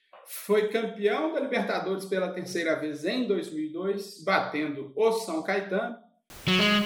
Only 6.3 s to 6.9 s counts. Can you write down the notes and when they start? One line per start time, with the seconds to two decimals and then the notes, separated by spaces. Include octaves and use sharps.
6.48 F#3
6.59 G#3